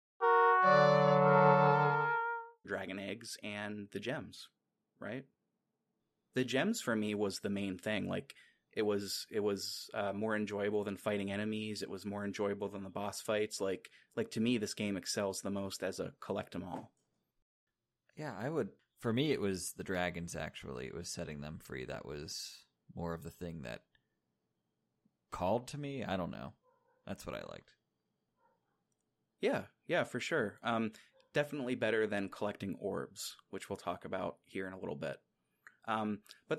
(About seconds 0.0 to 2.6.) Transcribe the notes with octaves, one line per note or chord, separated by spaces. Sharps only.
F#4 A#4
D3 F#3 D5
A4 A#4